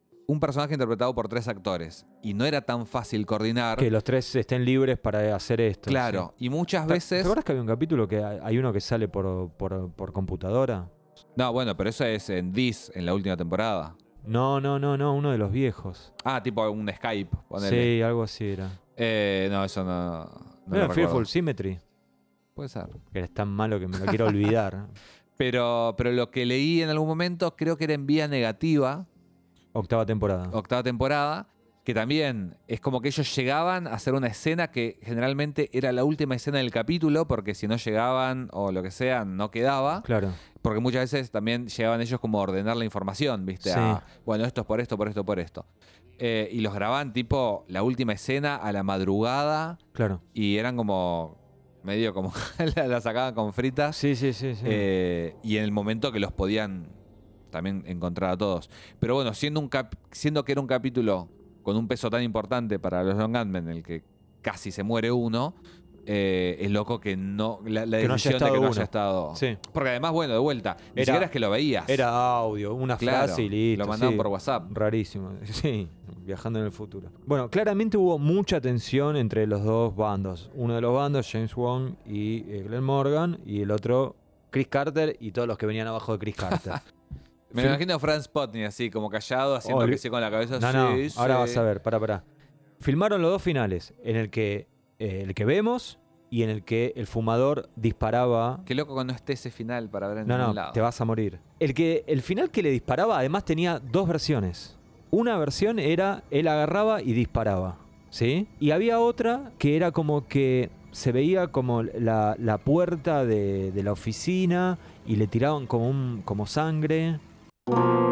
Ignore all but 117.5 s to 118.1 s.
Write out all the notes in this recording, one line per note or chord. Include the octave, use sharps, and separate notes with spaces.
B2 F3 A#3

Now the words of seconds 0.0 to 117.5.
Un personaje interpretado por tres actores. Y no era tan fácil coordinar. Que los tres estén libres para hacer esto. claro. Y muchas sí. ¿Te- veces. ¿Te acuerdas que había un capítulo que hay uno que sale por, por, por computadora? No, bueno, pero eso es en This, en la última temporada. No, no, no, no, uno de los viejos. Ah, tipo un Skype. ponele. Sí, algo así era. Eh, no, eso no. No ¿No era Fearful recuerdo. Symmetry? Puede ser. Que es tan malo que me lo quiero olvidar. Pero, pero lo que leí en algún momento creo que era en vía negativa, Octava temporada. octava temporada, que también es como que ellos llegaban a hacer una escena que generalmente era la última escena del capítulo, porque si no llegaban o lo que sea, no quedaba. Claro. Porque muchas veces también llegaban ellos como a ordenar la información, ¿viste? Sí. A, bueno, esto es por esto, por esto, por esto. Eh, y los grababan tipo la última escena a la madrugada Claro. y eran como medio como la, la sacaban con fritas. Sí, sí, sí. sí. Eh, y en el momento que los podían también encontrar a todos. Pero bueno, siendo, un cap- siendo que era un capítulo con un peso tan importante para los Long Gunmen, en el que casi se muere uno, eh, es loco que no. La, la Que no haya decisión de que no uno. haya estado. Sí. Porque además, bueno, de vuelta, ni Era- siquiera es que lo veías. Era audio, una Claro, frase y listo. lo mandaban sí. por WhatsApp. Rarísimo. Sí, viajando en el futuro. Bueno, claramente hubo mucha tensión entre los dos bandos. Uno de los bandos, James Wong y eh, Glenn Morgan, y el otro, Chris Carter y todos los que venían abajo de Chris Carter. Me imagino a Franz Potney así, como callado, haciendo Oh, que sí con la cabeza. No, no, sí, sí. ahora vas a ver, para, para. Filmaron los dos finales, en el que eh, el que vemos y en el que el fumador disparaba. Qué loco que no esté ese final para ver en No, no, lado. te vas a morir. El que el final que le disparaba además tenía dos versiones. Una versión era él agarraba y disparaba, ¿sí? Y había otra que era como que se veía como la, la puerta de, de la oficina y le tiraban como un como sangre.